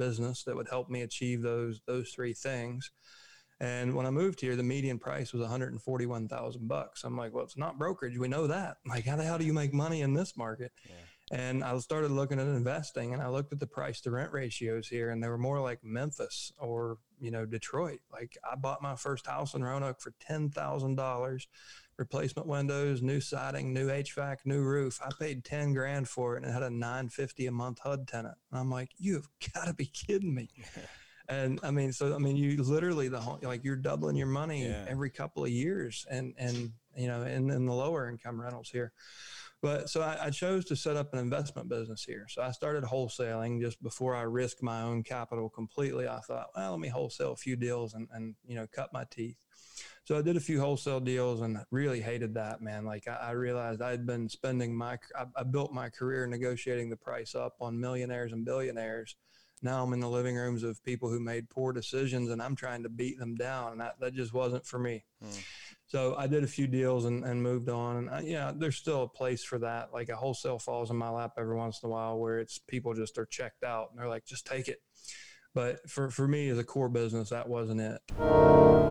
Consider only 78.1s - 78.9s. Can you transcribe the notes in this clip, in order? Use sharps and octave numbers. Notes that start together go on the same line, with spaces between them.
F#2 A2 D3 A3 D#4 A#4